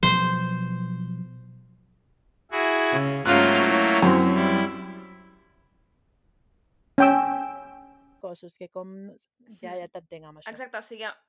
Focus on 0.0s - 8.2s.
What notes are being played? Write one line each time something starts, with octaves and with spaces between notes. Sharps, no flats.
B2 F3 F#3 C5
E4 F#4 G#4
C#3
G#2 F#3 A3 A#3 C#4 F4 F#6
E4 C#5
F#2 C4
G3 E4
C#4 G5 E6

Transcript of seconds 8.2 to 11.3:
cossos, que com... Ja, ja t'entenc amb això. Exacte, o sigui,